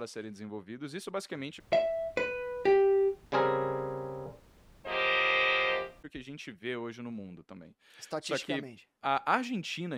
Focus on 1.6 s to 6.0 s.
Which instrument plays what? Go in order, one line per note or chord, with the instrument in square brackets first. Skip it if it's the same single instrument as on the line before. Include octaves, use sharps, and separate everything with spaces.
[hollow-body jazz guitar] E5
B4
G4
[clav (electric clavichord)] C#3 G3 C4 G#4 A#4
[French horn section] F#2 F3 A#3 G4 C5 D#5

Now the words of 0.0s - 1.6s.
a serem desenvolvidos. Isso basicamente